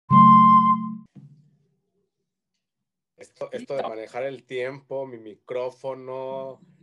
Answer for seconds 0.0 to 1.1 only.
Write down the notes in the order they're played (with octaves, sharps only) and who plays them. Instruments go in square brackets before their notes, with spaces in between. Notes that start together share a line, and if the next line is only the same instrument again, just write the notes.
[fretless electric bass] C#3 F#3 A3 [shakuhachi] C6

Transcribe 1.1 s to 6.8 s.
Esto, esto de manejar el tiempo, mi micrófono,